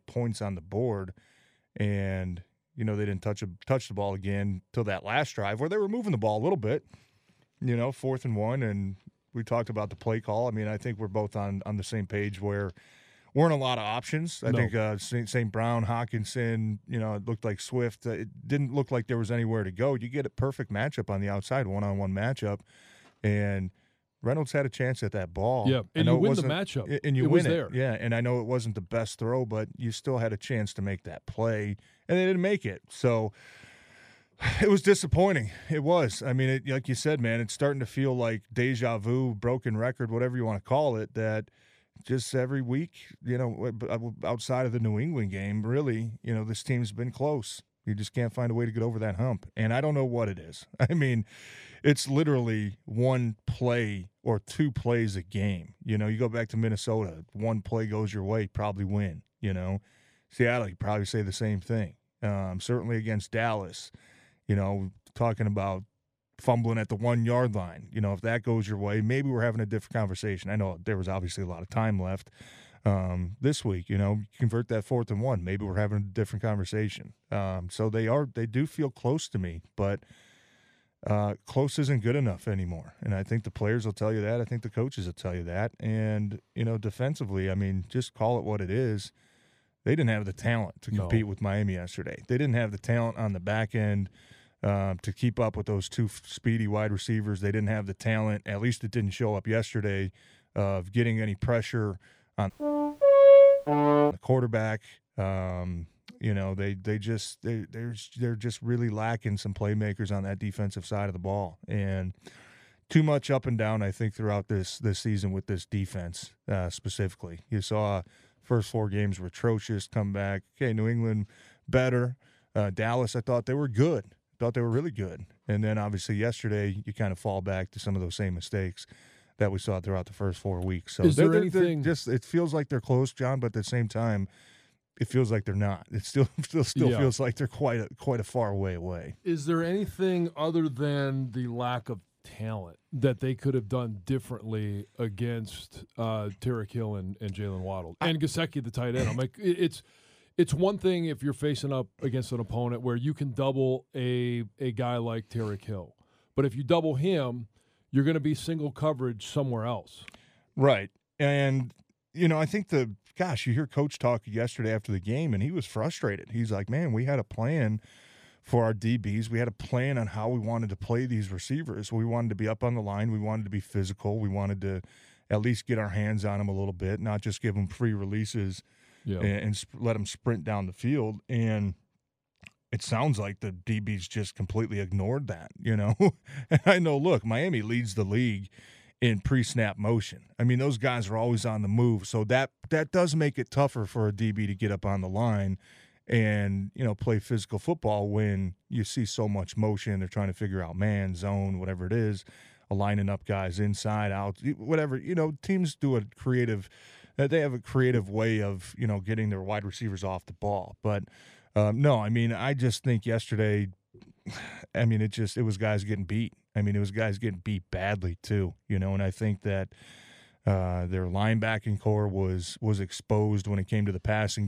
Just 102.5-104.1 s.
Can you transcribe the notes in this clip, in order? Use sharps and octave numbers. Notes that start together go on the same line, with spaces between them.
D4
C#5
D3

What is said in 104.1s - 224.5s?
the quarterback. Um, you know, they they just they they're they're just really lacking some playmakers on that defensive side of the ball, and too much up and down. I think throughout this this season with this defense uh, specifically, you saw first four games were atrocious. Come back, okay, New England better. Uh, Dallas, I thought they were good. Thought they were really good, and then obviously yesterday you kind of fall back to some of those same mistakes that we saw throughout the first four weeks. So is there they're, anything? They're just it feels like they're close, Jon, but at the same time, it feels like they're not. It still still still yeah. feels like they're quite a quite a far way away. Is there anything other than the lack of talent that they could have done differently against uh, Tyreek Hill and, and Jaylen Waddle and Gesicki, the tight end? I'm like, it's it's one thing if you're facing up against an opponent where you can double a a guy like Tyreek Hill, but if you double him, you're going to be single coverage somewhere else. Right, and you know, I think the gosh, you hear Coach talk yesterday after the game, and he was frustrated. He's like, "Man, we had a plan for our DBs. We had a plan on how we wanted to play these receivers. We wanted to be up on the line. We wanted to be physical. We wanted to at least get our hands on them a little bit, not just give them free releases yeah. and, and sp- let them sprint down the field." And it sounds like the DBs just completely ignored that, you know. and I know, look, Miami leads the league in pre-snap motion. I mean, those guys are always on the move, so that that does make it tougher for a DB to get up on the line and you know play physical football when you see so much motion. They're trying to figure out man, zone, whatever it is, lining up guys inside, out, whatever. You know, teams do a creative. Uh, they have a creative way of you know getting their wide receivers off the ball, but. Um, no, I mean, I just think yesterday, I mean, it just, it was guys getting beat. I mean, it was guys getting beat badly too, you know, and I think that uh, their linebacking core was was exposed when it came to the passing